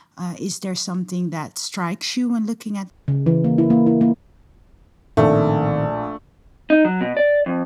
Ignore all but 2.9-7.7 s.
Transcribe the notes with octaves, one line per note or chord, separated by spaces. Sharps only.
C#3
E3
A#3
E4
A#3
E4
A#3
A#1 A2 D#3 A3 C4
D#4
F#3
B2
D5
F2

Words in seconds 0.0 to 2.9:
Uh, is there something that strikes you when looking at